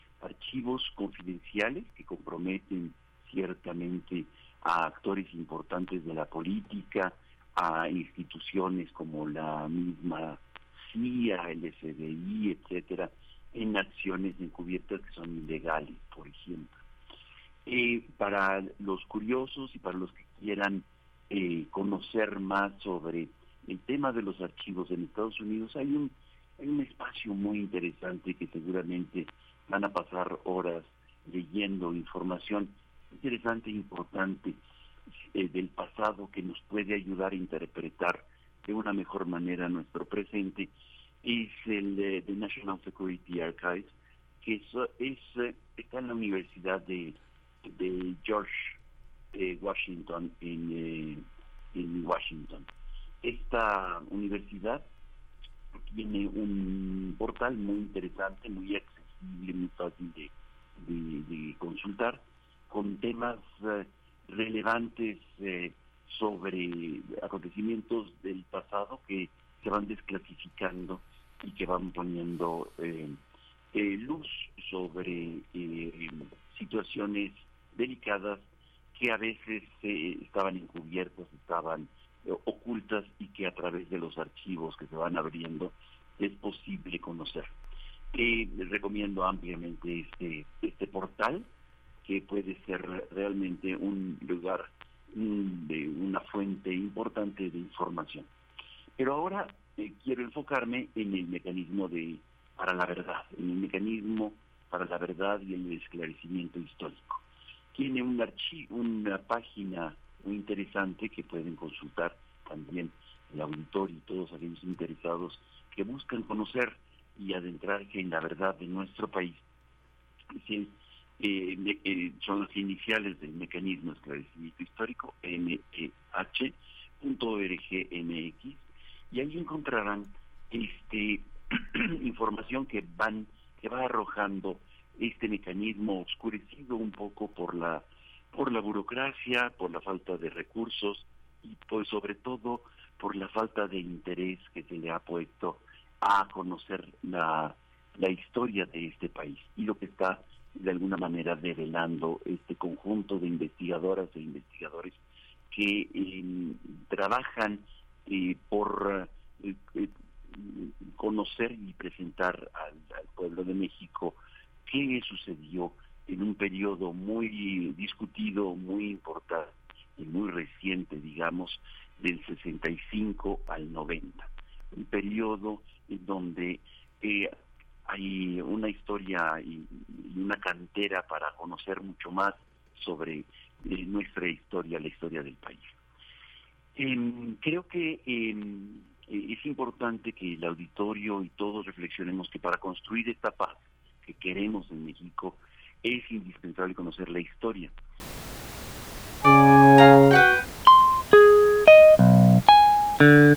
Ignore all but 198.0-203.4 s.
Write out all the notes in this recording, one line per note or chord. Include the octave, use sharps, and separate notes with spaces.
C#3 D5 G#5
F5 A#5
F#4 B4 F#5 G5
C6
G#4
D#5
B1
G#5
D3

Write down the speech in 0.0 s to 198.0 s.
archivos confidenciales que comprometen ciertamente a actores importantes de la política, a instituciones como la misma CIA, el FBI, etcétera, en acciones encubiertas que son ilegales, por ejemplo. Eh, para los curiosos y para los que quieran eh, conocer más sobre el tema de los archivos en Estados Unidos, hay un, hay un espacio muy interesante que seguramente van a pasar horas leyendo información interesante e importante eh, del pasado que nos puede ayudar a interpretar de una mejor manera nuestro presente es el eh, de National Security Archives que es, es, eh, está en la Universidad de, de George eh, Washington en, eh, en Washington. Esta universidad tiene un portal muy interesante, muy accesible, muy fácil de, de, consultar, con temas eh, relevantes eh, sobre acontecimientos del pasado que se van desclasificando y que van poniendo eh, eh, luz sobre situaciones delicadas que a veces estaban encubiertas, estaban ocultas y que a través de los archivos que se van abriendo es posible conocer. Les recomiendo ampliamente este, este portal que puede ser realmente un lugar de una fuente importante de información. Pero ahora eh, quiero enfocarme en el mecanismo de para la verdad, en el mecanismo para la verdad y el esclarecimiento histórico. Tiene un una página muy interesante que pueden consultar también el auditorio y todos aquellos interesados que buscan conocer y adentrarse en la verdad de nuestro país. Eh, eh, son las iniciales del mecanismo de esclarecimiento histórico, meh.org.mx, y ahí encontrarán este información que van que va arrojando este mecanismo oscurecido un poco por la por la burocracia, por la falta de recursos y pues sobre todo por la falta de interés que se le ha puesto a conocer la, la historia de este país y lo que está de alguna manera develando este conjunto de investigadoras e investigadores que em, trabajan eh, por eh, eh, conocer y presentar al, pueblo de México qué sucedió en un periodo muy discutido, muy importante y muy reciente, digamos, del 65 al 90. Un periodo en donde eh, hay una historia y, una cantera para conocer mucho más sobre eh, nuestra historia, la historia del país. Em, creo que em, es importante que el auditorio y todos reflexionemos que para construir esta paz que queremos en México es indispensable conocer la historia.